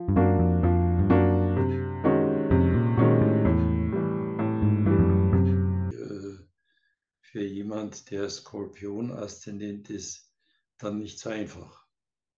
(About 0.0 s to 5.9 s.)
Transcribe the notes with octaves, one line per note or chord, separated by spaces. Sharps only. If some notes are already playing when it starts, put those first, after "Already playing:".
Already playing: F3
G2
F#2 A#3 D4 F#4
F2
F2 F3
G2
F#2 A#3 D4 F#4
C3
D#3 G#3 C#4 F#4
F2 C3
A#2
A#2 D#3 G#3 C#4 F#4
A2
E2 A2
E3 G3
A2
G#2
G2 E3 G3
F2
F#2
F#2 C3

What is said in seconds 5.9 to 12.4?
äh, für jemand, der Skorpion-Aszendent ist, dann nicht so einfach.